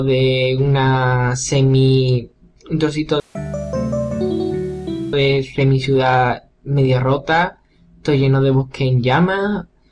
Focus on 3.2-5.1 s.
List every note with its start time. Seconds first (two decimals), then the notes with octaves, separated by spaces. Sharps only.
3.35 D2 D3 G3 E5
3.54 D5
3.73 D2 C3 F#3 A3 C5
3.92 D5
4.11 F#2 D3 F#3 A3 D5
4.21 F#4
4.30 E4
4.40 F#4
4.49 D2 D3 F#3
4.87 C3 G3 E4